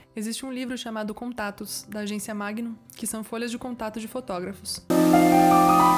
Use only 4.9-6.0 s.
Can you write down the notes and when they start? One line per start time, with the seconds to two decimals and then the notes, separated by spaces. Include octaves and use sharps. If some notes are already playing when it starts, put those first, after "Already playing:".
Already playing: F3 C4 D#4 D5
5.13 F5
5.32 G5
5.51 D6
5.69 D#6
5.80 B5